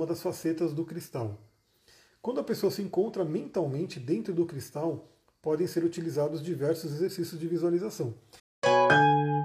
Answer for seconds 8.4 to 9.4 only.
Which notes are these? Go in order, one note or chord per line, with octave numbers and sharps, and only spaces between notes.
B2 B4 C#5 G#5
D3 G#5 G6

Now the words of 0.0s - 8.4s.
das facetas do cristal. Quando a pessoa se encontra mentalmente dentro do cristal, podem ser utilizados diversos exercícios de visualização.